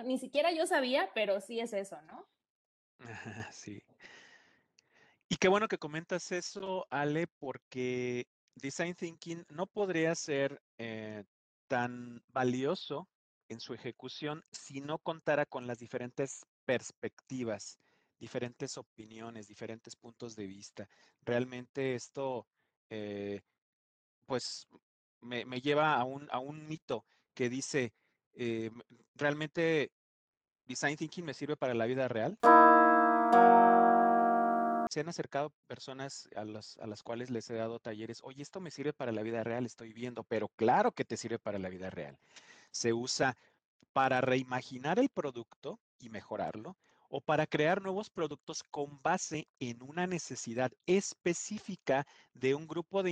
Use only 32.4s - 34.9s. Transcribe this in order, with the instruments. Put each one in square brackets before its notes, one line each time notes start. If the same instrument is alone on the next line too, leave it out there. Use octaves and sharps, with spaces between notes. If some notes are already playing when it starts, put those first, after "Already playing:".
[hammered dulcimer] A#3 D#4 E4
F#3 A#3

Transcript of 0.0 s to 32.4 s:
Ni siquiera yo sabía, pero sí es eso, ¿no? Sí. Y qué bueno que comentas eso, Ale, porque Design Thinking no podría ser eh, tan valioso en su ejecución si no contara con las diferentes perspectivas, diferentes opiniones, diferentes puntos de vista. Realmente esto eh, pues me, lleva a un, a un mito que dice, eh, realmente Design Thinking me sirve para la vida real.